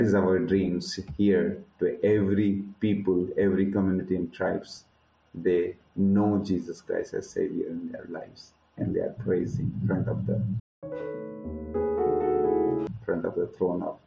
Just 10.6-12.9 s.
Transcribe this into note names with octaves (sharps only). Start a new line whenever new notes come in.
D#3 C#5
B4
A4 C#5
A3
D#2
D#2 G#4 B4
F#4 A4
D#3
F#4 A4
A3
E4 G#4
C#3